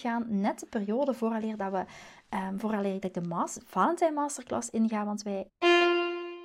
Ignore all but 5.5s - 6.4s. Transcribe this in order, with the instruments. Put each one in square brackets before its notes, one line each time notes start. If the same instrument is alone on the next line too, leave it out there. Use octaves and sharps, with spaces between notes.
[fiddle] F4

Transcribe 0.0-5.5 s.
gaan, net de periode vooraleer dat we Um, vooraleer ik de mas Valentijn Masterclass inga, want wij